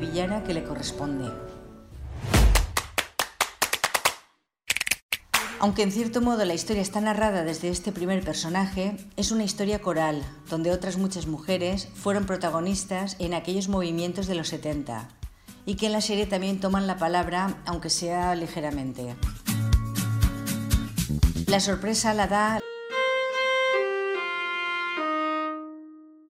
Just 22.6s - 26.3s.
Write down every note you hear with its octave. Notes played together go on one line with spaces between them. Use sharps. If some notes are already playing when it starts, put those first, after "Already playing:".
Already playing: A#4
C5
C5
G4
F4
D#4